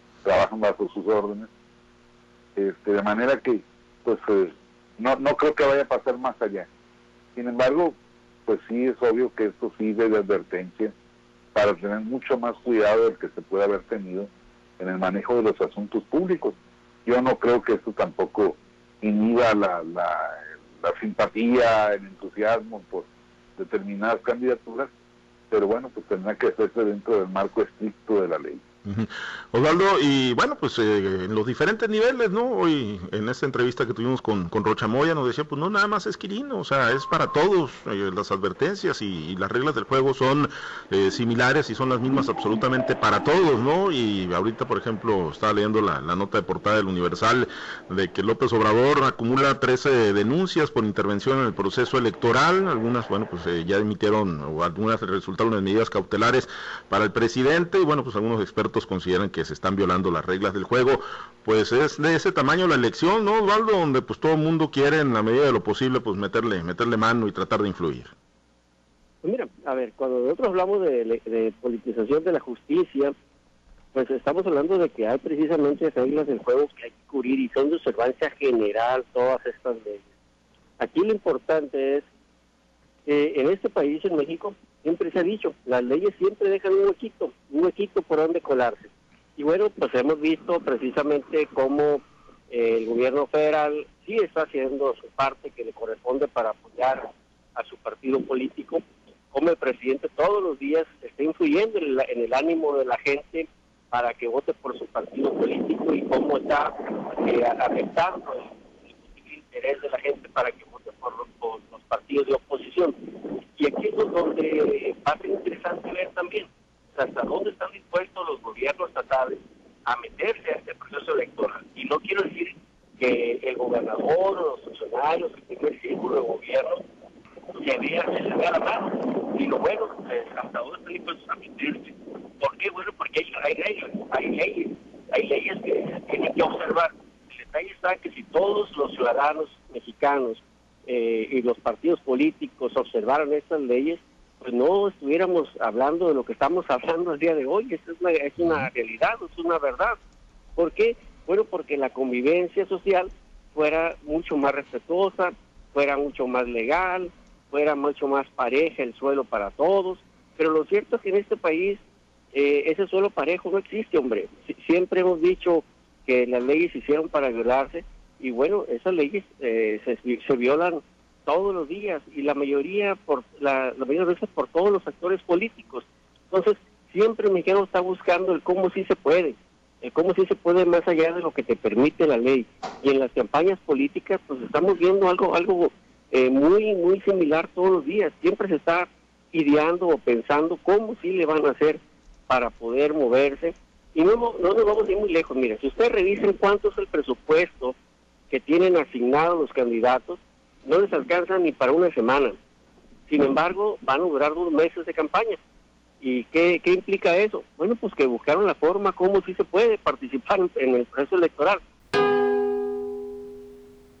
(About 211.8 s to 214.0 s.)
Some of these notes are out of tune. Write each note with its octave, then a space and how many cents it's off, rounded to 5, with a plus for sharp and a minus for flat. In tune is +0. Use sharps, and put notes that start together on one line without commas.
B3 +30 G#4 -30